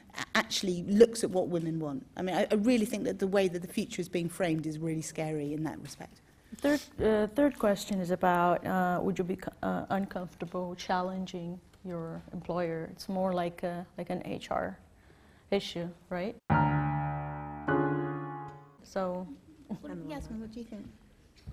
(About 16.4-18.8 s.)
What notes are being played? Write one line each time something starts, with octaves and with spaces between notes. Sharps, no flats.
D2 A#5 F6
D3 C#4 F4 G#4 F#6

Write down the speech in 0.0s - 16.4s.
actually looks at what women want. I mean, I, I really think that the way that the future is being framed is really scary in that respect. Third, uh, third question is about uh, would you be uh, uncomfortable challenging your employer? It's more like, a, like an HR issue, right?